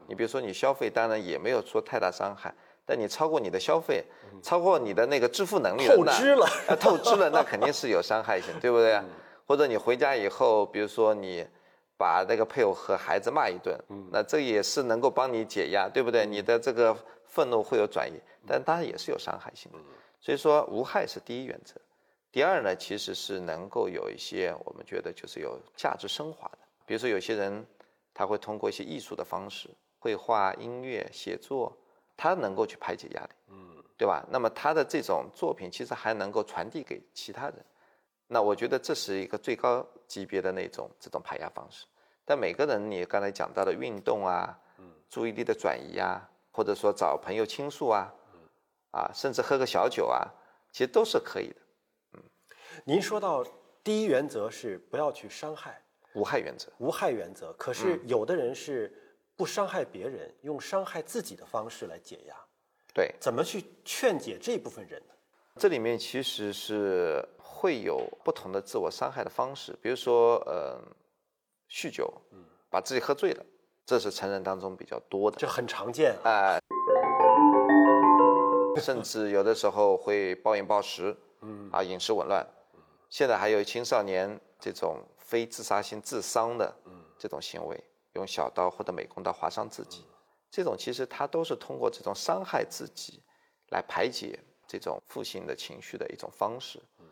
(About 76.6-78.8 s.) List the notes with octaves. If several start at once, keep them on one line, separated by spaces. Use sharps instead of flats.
F#4
A4 C5
F#5
F#4 G5
A4 C5 A5
B5
D4 A5
G4 C5 G5
D4 E5
G4 C5 B5
F#4 A5
B4 B5
F#4
B4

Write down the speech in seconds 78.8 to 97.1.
甚至有的时候会暴饮暴食，嗯，啊，饮食紊乱。现在还有青少年。这种非自杀性自伤的这种行为，用小刀或者美工刀划伤自己，这种其实他都是通过这种伤害自己来排解这种负性的情绪的一种方式，